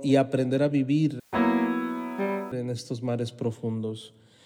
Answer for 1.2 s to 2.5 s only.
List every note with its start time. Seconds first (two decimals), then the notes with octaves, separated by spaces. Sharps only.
1.33 F#3 A#3 B3 E4
2.19 G3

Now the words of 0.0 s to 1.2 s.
y aprender a vivir